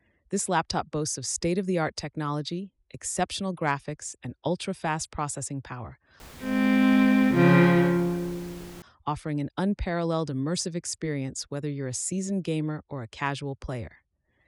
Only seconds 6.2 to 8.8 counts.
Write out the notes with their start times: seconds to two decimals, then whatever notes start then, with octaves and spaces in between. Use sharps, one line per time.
6.44 G#3 C4
7.33 C#3 F3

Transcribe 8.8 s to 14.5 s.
offering an unparalleled immersive experience whether you're a seasoned gamer or a casual player.